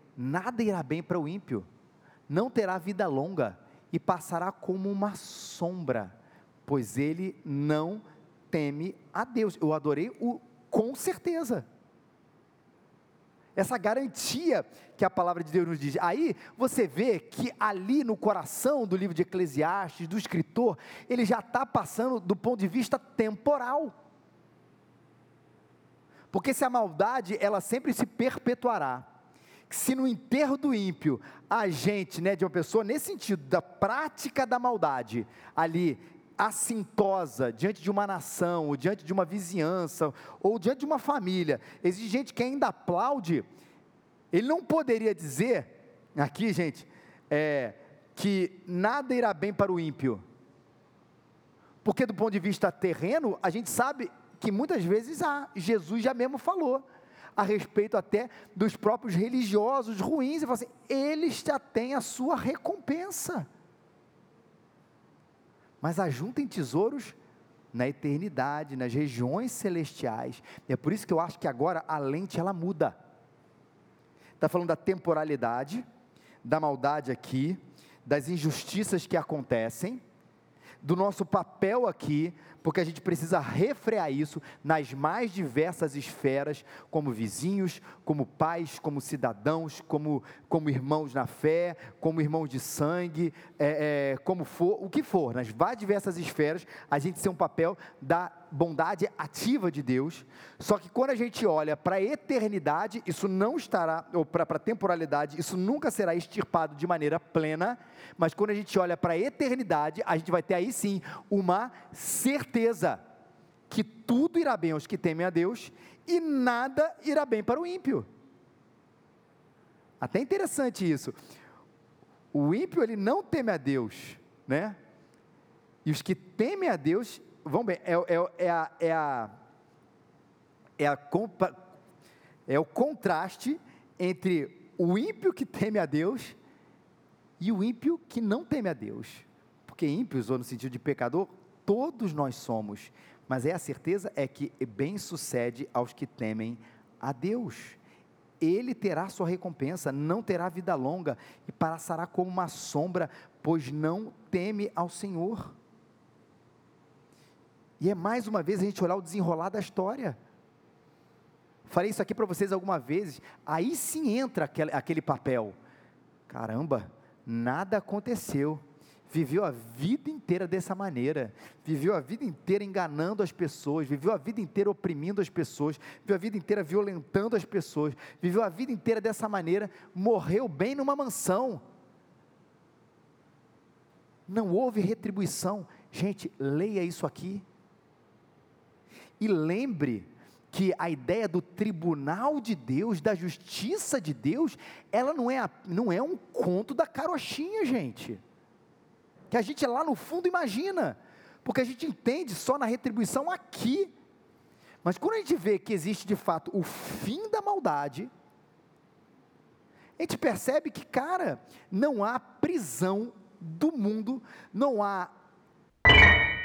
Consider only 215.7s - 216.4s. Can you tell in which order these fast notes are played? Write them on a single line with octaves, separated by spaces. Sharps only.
B6 F#7 D7 C#7 A#6